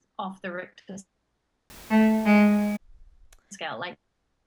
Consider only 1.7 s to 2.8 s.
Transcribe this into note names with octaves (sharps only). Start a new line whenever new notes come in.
A3
G#3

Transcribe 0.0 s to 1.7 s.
off the Richter